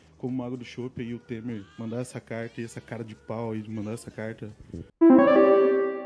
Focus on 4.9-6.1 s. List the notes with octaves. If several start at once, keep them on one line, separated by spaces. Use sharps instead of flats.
E4
C4
C#5
D5
G4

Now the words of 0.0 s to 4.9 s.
como uma água do chope aí o Temer mandar essa carta e essa cara de pau aí, de mandar essa carta